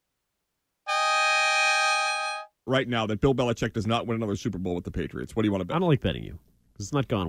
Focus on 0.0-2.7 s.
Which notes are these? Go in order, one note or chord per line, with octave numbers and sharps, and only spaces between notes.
D#5 G5 G#5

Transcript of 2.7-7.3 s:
right now that Bill Belichick does not win another Super Bowl with the Patriots. What do you want to bet? I don't like betting you because it's not gone